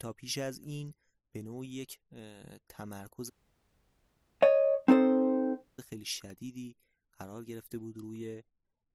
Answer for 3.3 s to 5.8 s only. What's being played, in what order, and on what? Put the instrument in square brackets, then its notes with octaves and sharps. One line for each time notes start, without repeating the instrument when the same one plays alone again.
[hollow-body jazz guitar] C#5 D#5
C4 D#4 A4 C5